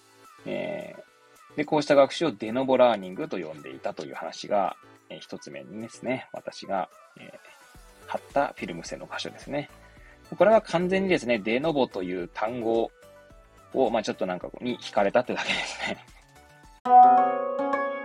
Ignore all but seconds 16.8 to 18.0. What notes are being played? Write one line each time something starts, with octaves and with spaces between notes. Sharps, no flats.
B3
C3
C#5
C#4
C#5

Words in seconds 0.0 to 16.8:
えー、で、こうした学習をデノボラーニングと呼んでいたという話が、えー、一つ目にですね、私が、えー、貼ったフィルム付箋の箇所ですね。これは完全にですね、デノボという単語を、まあちょっとなんかに惹かれたってだけですね。